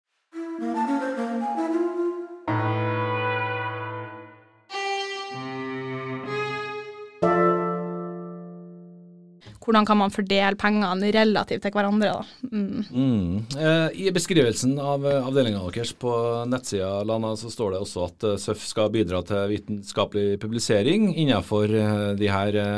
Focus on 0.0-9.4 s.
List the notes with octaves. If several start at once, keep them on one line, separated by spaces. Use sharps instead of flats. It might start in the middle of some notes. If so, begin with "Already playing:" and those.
E4
A#3
A5
C#4
C5
A#3
G#5
E4
F4
F4
A2 D#4 B4 A#5
G4
C3
G#4
F3 F4 A4 D5 E5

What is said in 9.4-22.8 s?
hvordan kan man fordele pengene relativt til hverandre, da. Mm. Mm. Eh, I beskrivelsen av eh, avdelinga deres på nettsida Lana, så står det også at uh, SØF skal bidra til vitenskapelig publisering innenfor uh, de her